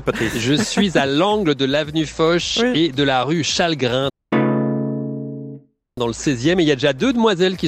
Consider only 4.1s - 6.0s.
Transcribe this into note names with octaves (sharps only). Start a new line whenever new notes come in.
C#3 A3 D#4 F4 B4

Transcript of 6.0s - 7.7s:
dans le 16e. Et il y a déjà deux demoiselles qui